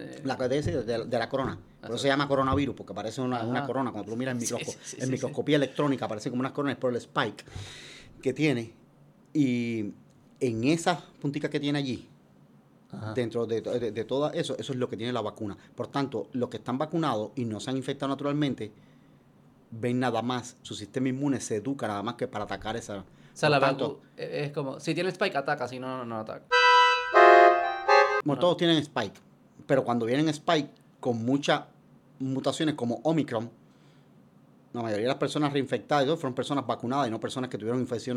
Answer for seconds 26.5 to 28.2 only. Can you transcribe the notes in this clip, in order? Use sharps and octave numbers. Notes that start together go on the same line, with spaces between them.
B4 B5 E6 G6
F4 F#4 G#4 C5 D#5 E5
G5
G4 G#4 C5 C#5 G#5 A5
G#4 C5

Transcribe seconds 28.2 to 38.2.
Bueno, todos tienen spike, pero cuando vienen spike con muchas mutaciones como Omicron, la mayoría de las personas reinfectadas fueron personas vacunadas y no personas que tuvieron infección